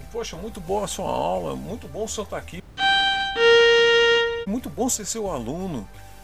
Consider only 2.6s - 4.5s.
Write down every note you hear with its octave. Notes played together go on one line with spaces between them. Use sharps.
G5
A#4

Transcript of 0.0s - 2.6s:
Poxa, muito boa a sua aula. Muito bom o senhor estar aqui.